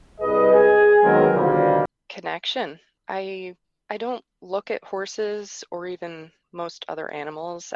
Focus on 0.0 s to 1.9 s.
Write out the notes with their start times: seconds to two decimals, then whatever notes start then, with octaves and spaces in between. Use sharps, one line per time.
0.21 C2 G3 G#4 B4 D#5
0.53 G#4 G#5
1.03 D#3 F#3 G#3 B3 C4 A#4
1.33 B2 D3 D#3 F3 G3 A#3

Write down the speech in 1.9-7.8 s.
connection. I I don't look at horses or even most other animals